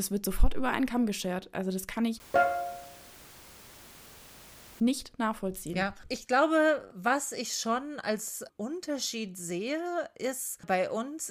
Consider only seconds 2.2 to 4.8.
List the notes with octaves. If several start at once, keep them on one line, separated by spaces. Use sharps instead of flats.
C#5 F5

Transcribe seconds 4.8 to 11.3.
nicht nachvollziehen. Ja, ich glaube, was ich schon als Unterschied sehe, ist, bei uns